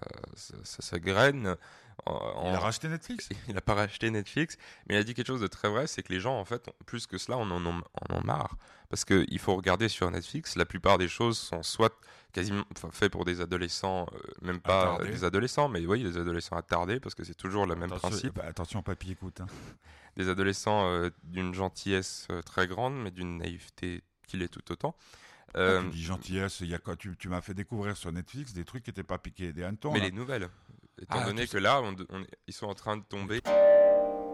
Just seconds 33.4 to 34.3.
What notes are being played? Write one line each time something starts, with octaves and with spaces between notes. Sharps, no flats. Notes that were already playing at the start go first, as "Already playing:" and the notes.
G3 A#3 C4 D4 D#4 A#4